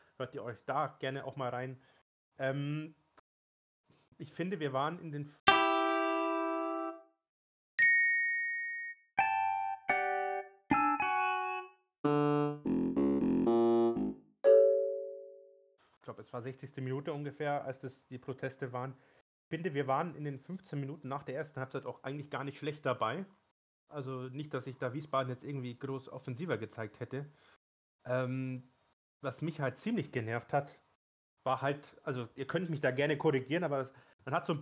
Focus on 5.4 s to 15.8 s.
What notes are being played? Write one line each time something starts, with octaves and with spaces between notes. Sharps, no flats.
E4 G4
A#6 C#7
G5 A5
G4 D5 F#5
D4 G#5 E6
F#4 G#5
D3
F1
C#2
F1
A#2
G#1
G4 A4 C#5